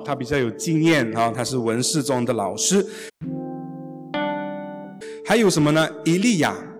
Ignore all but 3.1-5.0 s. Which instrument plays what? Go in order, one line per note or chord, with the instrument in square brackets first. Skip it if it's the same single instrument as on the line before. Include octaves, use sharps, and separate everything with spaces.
[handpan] D#3 F3 C4
[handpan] G3 F#5 [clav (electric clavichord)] D4